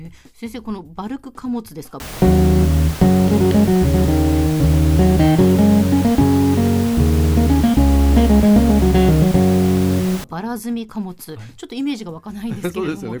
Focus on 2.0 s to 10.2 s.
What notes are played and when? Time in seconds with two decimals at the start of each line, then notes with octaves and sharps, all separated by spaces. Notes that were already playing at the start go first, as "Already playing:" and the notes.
2.22 D#2 C#3 F#3
3.01 F#2 C#3 F#3
3.31 G#3
3.41 F#3
3.54 G#3
3.68 F#3
3.81 D#2 C#3
3.94 F#3
4.08 D#3
4.60 D#2 C#3
4.99 F#3
5.19 D#3
5.38 F#2 C#3 F#3
5.58 G#3
5.92 C#4
6.05 A#3
6.18 F#2 C#3 C#4
6.57 A#3
6.97 D#2 C#3
7.37 A#3
7.50 C#4
7.64 A#3
7.77 C#2 C#3 C#4
8.16 A#3
8.30 G#3
8.43 G#3
8.55 C#2 C#3 A#3
8.69 G#3
8.82 F#3
8.94 F#3
9.08 D#3
9.22 F#3
9.34 F#2 C#3 F#3